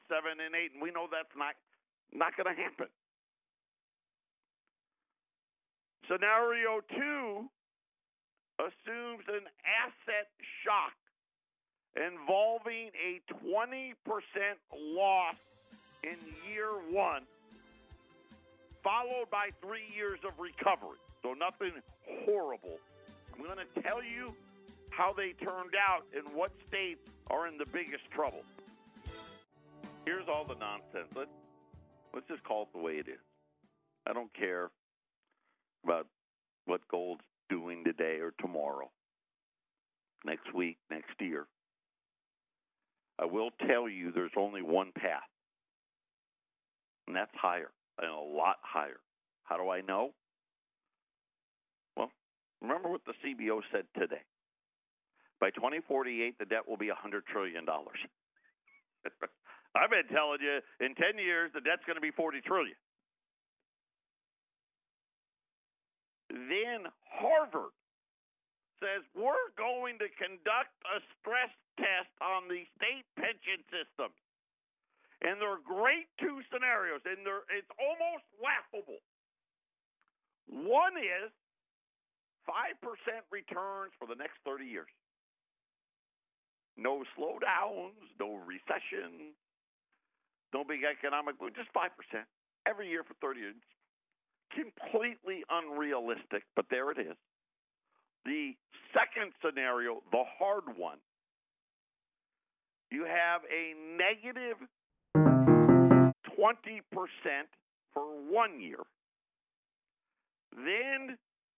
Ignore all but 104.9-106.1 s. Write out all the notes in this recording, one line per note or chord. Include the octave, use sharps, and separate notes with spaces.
D#3
C3
A#2 D#3
C3 F3
C3 F3